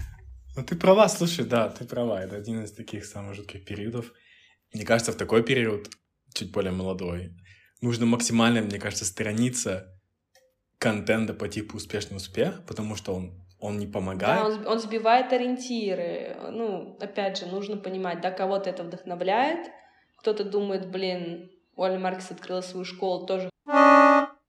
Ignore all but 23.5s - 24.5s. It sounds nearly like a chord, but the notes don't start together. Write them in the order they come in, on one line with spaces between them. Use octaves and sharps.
D4 C#4 D#5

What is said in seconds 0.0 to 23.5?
Ну, ты права, слушай, да, ты права. Это один из таких самых жутких периодов. Мне кажется, в такой период, чуть более молодой, нужно максимально, мне кажется, страница контента по типу «Успешный успех», потому что он, он не помогает. Да, он, он сбивает ориентиры. Ну, опять же, нужно понимать, да, кого-то это вдохновляет, кто-то думает, блин, Оля Маркс открыла свою школу, тоже